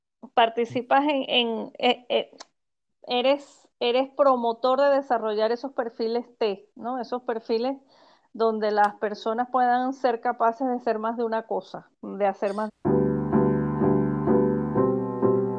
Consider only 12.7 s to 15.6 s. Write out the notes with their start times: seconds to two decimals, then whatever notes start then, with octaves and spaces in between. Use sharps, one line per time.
12.85 D2 D3 G3 B3
13.32 D2 D3 G3 B3
13.80 D2 D3 G3 B3
14.27 D2 D3 G3 B3
14.75 B2 G3 C4
15.22 B2 G3 C4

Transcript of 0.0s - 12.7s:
participas en, en eh, eh, eres, eres promotor de desarrollar esos perfiles T, ¿no? Esos perfiles donde las personas puedan ser capaces de ser más de una cosa, de hacer más